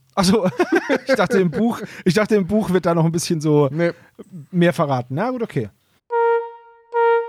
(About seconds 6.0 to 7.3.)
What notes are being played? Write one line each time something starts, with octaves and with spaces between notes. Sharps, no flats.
A#4
A#4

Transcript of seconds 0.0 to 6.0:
Achso, ich dachte im Buch, ich dachte im Buch wird da noch ein bisschen so Nee. mehr verraten. Na gut, okay.